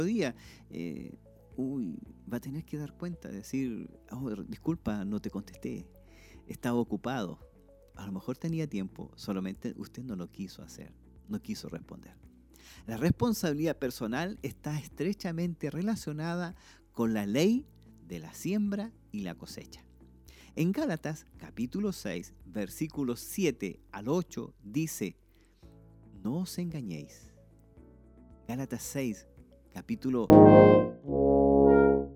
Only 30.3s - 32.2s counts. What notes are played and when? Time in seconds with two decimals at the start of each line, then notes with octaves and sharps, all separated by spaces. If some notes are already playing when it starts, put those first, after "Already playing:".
Already playing: A#1 G#2 D#3
30.44 C5
31.05 C#2 C#3
31.66 A#4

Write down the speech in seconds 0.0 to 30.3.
día, uy, va a tener que dar cuenta, decir, oh, disculpa, no te contesté, estaba ocupado. A lo mejor tenía tiempo, solamente usted no lo quiso hacer, no quiso responder. La responsabilidad personal está estrechamente relacionada con la ley de la siembra y la cosecha. En Gálatas capítulo 6, versículos 7 al 8 dice, no os engañéis. Gálatas 6, capítulo